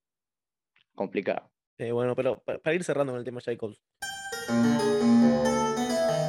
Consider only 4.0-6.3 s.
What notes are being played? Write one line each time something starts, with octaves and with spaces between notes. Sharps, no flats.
G5
A#4
A#2
D3
G#4
A#2
D2
A4
B3
E4
D#3